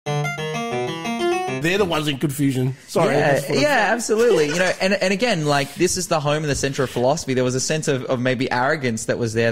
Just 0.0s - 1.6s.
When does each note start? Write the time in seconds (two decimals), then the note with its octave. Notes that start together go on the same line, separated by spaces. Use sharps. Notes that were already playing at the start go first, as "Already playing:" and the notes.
0.07 D3
0.24 F5
0.38 D#3
0.54 A#3
0.72 B2
0.87 E3
1.05 A#3
1.19 F4
1.32 F#4
1.48 C3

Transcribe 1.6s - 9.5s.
They're the ones in confusion. Sorry. Yeah, yeah, absolutely. You know, and and again, like this is the home and the center of philosophy. There was a sense of, of maybe arrogance that was there.